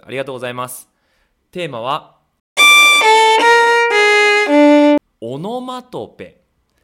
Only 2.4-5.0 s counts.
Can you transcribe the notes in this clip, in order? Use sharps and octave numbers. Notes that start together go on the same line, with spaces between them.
D6
A4
A#4
G#4
D4